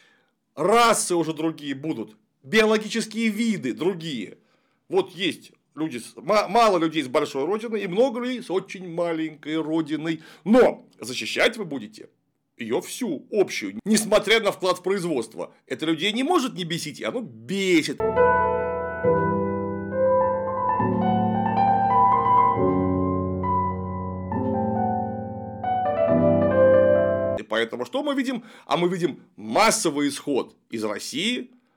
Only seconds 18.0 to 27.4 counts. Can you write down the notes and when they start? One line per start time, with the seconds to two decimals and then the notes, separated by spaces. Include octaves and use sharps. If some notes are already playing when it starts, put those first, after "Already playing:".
Already playing: E2 B2 F#3 A4 E5
18.16 B4
19.03 G2 E3 G3 B4
19.92 C5
20.06 B5
20.21 A5
20.47 C6
20.57 B5
20.69 A5
20.80 A2 F#3 C4 A5
21.01 F#5
21.35 G5
21.46 A5
21.57 G5
21.68 G5
21.90 B5
22.12 C6
22.25 B5
22.37 C6
22.56 F#2 D3 F#3
23.43 B5
24.32 A2 G3 C4 A5
24.54 G5
24.75 F#5
25.64 F#5
25.85 D5
25.97 E5
26.08 G2 E3 B3 D5
26.42 D5
26.51 C5
26.74 D5
26.95 E5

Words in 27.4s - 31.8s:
И поэтому что мы видим? А мы видим массовый исход из России